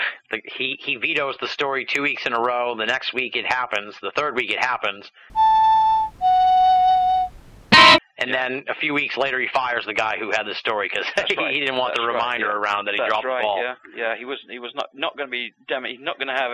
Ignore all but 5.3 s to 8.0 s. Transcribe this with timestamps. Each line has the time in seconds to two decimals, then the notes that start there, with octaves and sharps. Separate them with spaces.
5.36 A5
6.22 F#5
7.74 D#4 E4 C6